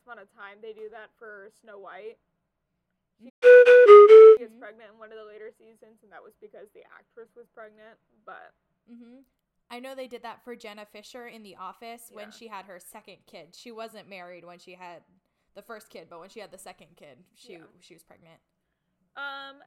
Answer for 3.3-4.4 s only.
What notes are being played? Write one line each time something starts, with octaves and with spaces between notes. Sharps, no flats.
B4
B4
G#4
A4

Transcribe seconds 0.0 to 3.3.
Upon a Time. They do that for Snow White. She